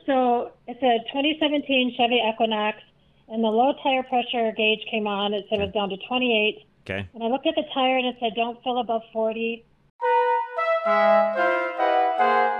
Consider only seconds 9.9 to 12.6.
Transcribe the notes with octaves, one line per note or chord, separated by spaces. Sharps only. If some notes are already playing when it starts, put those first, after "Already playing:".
B4 A#5
E5
G#3 E5
E4 F4 C5
E4 G4 B4 D#5 F#5
A#3 G#4 C5 F#5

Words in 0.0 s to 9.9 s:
So it's a 2017 Chevy Equinox, and the low tire pressure gauge came on. It said it was down to 28. Okay. And I looked at the tire, and it said, don't fill above 40.